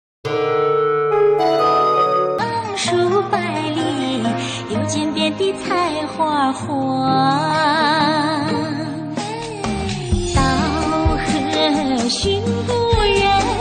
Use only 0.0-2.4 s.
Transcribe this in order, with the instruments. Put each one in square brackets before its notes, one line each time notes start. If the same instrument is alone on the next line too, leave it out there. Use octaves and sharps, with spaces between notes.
[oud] D3 [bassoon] D#3
[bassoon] G#4
[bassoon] E4 [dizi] F#5
[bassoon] B2 [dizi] D#6
[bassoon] F#3